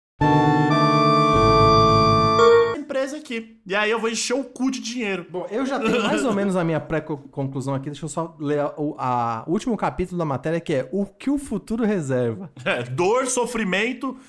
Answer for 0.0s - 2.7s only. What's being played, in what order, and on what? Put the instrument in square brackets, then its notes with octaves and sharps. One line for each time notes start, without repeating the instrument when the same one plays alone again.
[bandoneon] B2 A5 [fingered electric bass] D3 D#3
[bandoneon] A3 D6
[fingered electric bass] G#1 A2 C#3
[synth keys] A#4 C#6